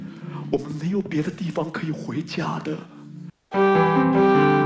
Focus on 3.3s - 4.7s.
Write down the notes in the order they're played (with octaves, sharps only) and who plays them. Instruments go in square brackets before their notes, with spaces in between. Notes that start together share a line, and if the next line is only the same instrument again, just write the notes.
[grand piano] G3 [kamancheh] G4
[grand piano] E3
C4
[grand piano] G3 [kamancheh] G4
[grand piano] D3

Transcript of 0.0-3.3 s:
我们没有别的地方可以回家的。